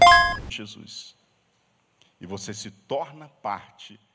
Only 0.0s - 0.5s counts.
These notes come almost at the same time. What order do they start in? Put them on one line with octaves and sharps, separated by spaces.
F5 C6 G#6